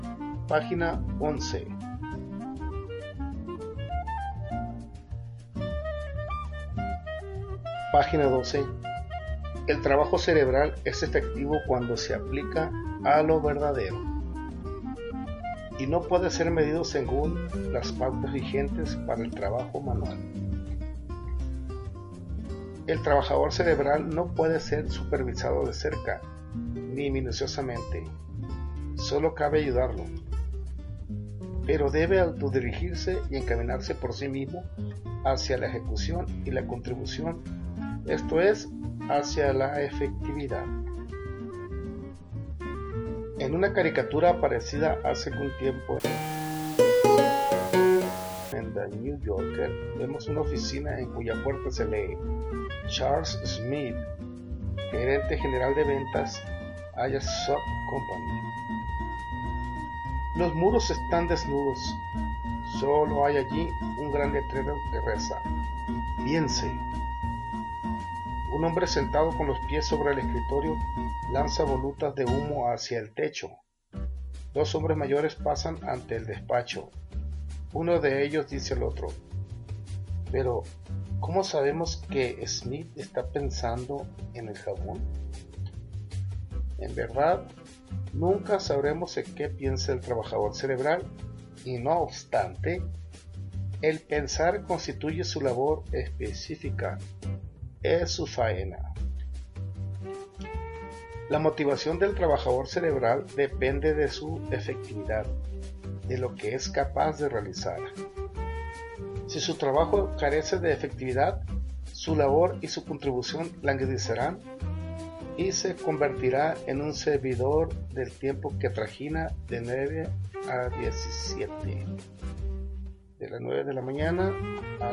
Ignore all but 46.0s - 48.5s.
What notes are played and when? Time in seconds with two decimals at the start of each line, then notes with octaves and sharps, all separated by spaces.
46.04 D#3
46.79 B4
47.04 G#4
47.18 C#4
47.52 F#2
47.73 F#3
48.01 F#2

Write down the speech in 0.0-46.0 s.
Página 11. Página 12. El trabajo cerebral es efectivo cuando se aplica a lo verdadero y no puede ser medido según las pautas vigentes para el trabajo manual. El trabajador cerebral no puede ser supervisado de cerca ni minuciosamente, solo cabe ayudarlo, pero debe autodirigirse y encaminarse por sí mismo hacia la ejecución y la contribución, esto es, hacia la efectividad. En una caricatura aparecida hace algún tiempo